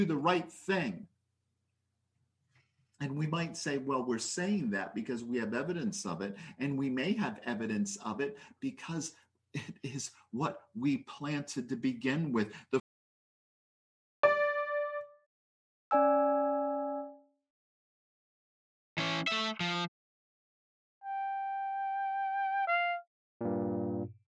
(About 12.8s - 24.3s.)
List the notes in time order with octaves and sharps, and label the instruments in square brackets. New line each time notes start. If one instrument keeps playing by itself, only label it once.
[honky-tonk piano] D5
[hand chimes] C#4 D5 G#5 E6
[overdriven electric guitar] E3 C#4
A3 E5
F3
[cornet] G5
F5
[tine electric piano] G2 A#2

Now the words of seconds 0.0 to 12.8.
the right thing and we might say, well, we're saying that because we have evidence of it. And we may have evidence of it because it is what we planted to begin with. The